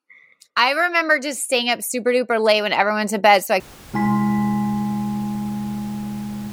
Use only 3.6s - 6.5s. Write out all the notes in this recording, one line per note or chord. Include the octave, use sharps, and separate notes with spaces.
C3 G#3 E4 G#5 C6 B6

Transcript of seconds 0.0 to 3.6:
I remember just staying up super duper late when everyone went to bed so I